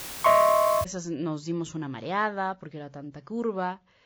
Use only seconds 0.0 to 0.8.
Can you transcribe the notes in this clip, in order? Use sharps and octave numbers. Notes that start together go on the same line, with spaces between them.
D#5 E5 C6 C#6